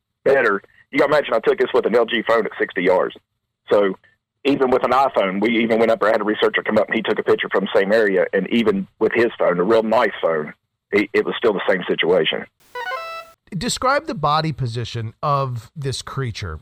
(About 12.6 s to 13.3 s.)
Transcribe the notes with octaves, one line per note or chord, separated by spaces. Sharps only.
B4
A#5
F#5
C5
E5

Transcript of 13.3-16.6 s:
Describe the body position of this creature.